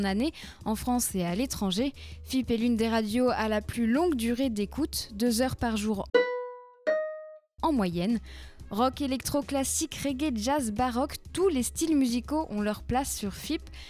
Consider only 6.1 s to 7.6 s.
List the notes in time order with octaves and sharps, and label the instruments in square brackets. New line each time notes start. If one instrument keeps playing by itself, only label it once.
[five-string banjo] B4
D#5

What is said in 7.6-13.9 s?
en moyenne. Rock, électro, classique, reggae, jazz, baroque, tous les styles musicaux ont leur place sur FIP.